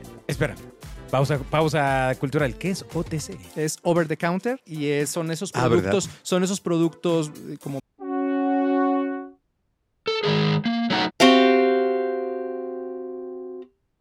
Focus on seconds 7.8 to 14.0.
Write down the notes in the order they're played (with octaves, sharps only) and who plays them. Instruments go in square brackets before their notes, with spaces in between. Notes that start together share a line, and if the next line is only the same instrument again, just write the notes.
[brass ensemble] C#4 F#4
[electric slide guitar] A4
D#3 F3 G#3 G#4
A#3
F#3 A3 D#4 F#5
[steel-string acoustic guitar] C4 F#4 G4 F5